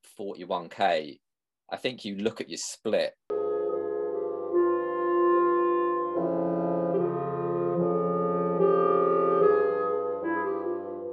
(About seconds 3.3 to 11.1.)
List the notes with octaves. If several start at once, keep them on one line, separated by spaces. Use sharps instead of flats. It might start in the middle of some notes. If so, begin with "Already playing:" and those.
Already playing: G2 F3 G#4
G2 F3 G#4
G4
G2 F3 F4
G2 F3
F2 C#3 F3 E4
G4
F2 C#3 F3 F4
F2 C#3 F3
F2 C#3 F3 G4
G2 F3 G#4
G2 F3 E4
G#4
G4
F4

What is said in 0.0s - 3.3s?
41k. I think you look at your split